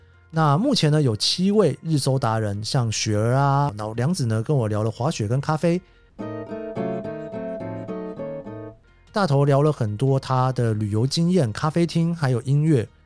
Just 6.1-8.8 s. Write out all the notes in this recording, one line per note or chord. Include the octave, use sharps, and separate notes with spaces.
A2 A3 D#4 A#4 D#5
A3 D#4 A#4
C3 F#3 A3 C#4 F4
D#3 A3 D#4
F#3 A3 C4
A2 F3 C4 D#4 F#4
F#3 A3 D#4 A4 D#5
D#3 A#3 C#4 A4 C#5
A2 A3 D#4 A#4